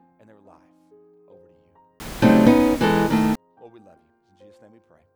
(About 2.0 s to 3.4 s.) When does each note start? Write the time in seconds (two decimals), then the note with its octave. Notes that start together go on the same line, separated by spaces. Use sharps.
2.22 C#3 F#3 G3 A3 C4 D#4
2.46 B3 C#4 D#4
2.81 E3 G#3 A4
3.10 D#3 A3